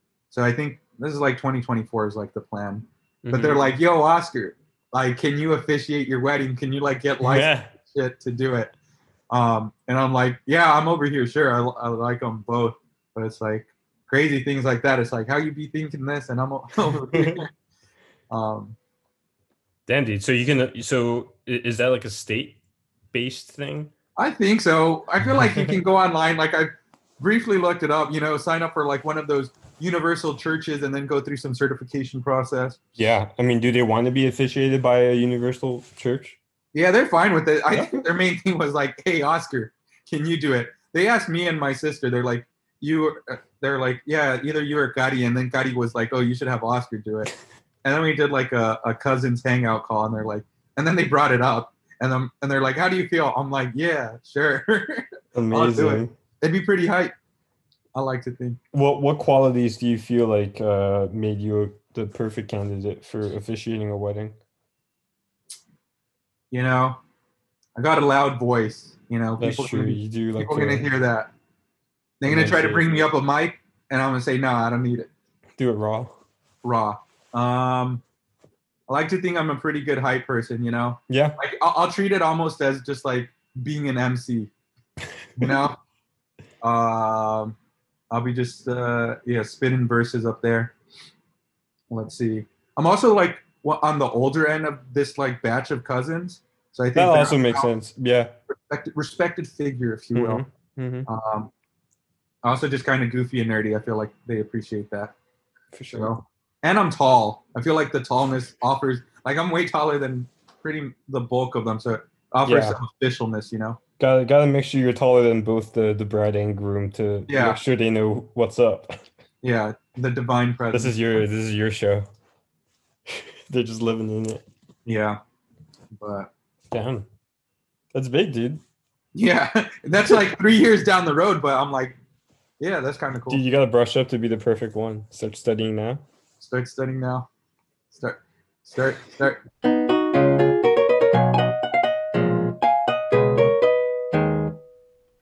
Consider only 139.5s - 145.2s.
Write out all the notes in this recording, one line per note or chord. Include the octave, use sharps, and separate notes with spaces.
B3 D#4
D#4 F#4
C#2 C#3 G#3 C#4 F4
F4 G#4
F#4 A#4
A#4 C#5
B4 D#5
A#4 C#5
B1 B2 F#3 F5 G#5
G#5
D#5 F#5
F#5
F5
D#5 F#5
B1 A#2 F3 G#3
F5 G#5
D#5 F#5
C#2 B2 G#3 G#4 B4
A#4 C#5
B4 D#5
D#2 D#3 G#3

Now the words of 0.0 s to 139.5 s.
so I think this is like 2024 is like the plan. But Mhm. they're like, "Yo, Oscar, like, can you officiate your wedding? Can you like get licensed Yeah. shit to do it?" Um, and I'm like, "Yeah, I'm over here. Sure, I, I like them both." But it's like crazy things like that. It's like, how you be thinking this, and I'm over here. um, Damn, dude. So you can. So is that like a state-based thing? I think so. I feel like you can go online. Like I briefly looked it up. You know, sign up for like one of those universal churches, and then go through some certification process. Yeah. I mean, do they want to be officiated by a universal church? Yeah, they're fine with it. I Yeah. think their main thing was like, "Hey, Oscar, can you do it?" They asked me and my sister. They're like, "You," uh, they're like, "Yeah, either you or Gotti." And then Gotti was like, "Oh, you should have Oscar do it." And then we did like a, a cousins hangout call, and they're like, and then they brought it up, and um, and they're like, "How do you feel?" I'm like, "Yeah, sure." Amazing. it. It'd be pretty hype. I like to think. What what qualities do you feel like uh, made you the perfect candidate for officiating a wedding? You know, I got a loud voice. You know, That's people true. You do like people are gonna hear that. They're gonna try to bring me up a mic, and I'm gonna say, "No, I don't need it." do it raw. raw. Um, I like to think I'm a pretty good hype person, you know. Yeah. Like I'll, I'll treat it almost as just like being an MC, you know. um, I'll be just uh, yeah spinning verses up there. Let's see. I'm also like wa- on the older end of this like batch of cousins, so I think That also makes sense. Yeah. respected, respected figure, if you will. Mhm. Um, also just kind of goofy and nerdy. I feel like they appreciate that. For sure. know? And I'm tall. I feel like the tallness offers like I'm way taller than pretty the bulk of them, so it offers Yeah. some officialness, you know. Gotta gotta make sure you're taller than both the the bride and groom to Yeah. make sure they know what's up. Yeah, the divine presence. This is your this is your show. They're just living in it. yeah, but Damn. That's big, dude. Yeah, that's like three years down the road, but I'm like, yeah, that's kind of cool. Dude, you gotta brush up to be the perfect one. Start studying now. Start studying now. Start, start, start.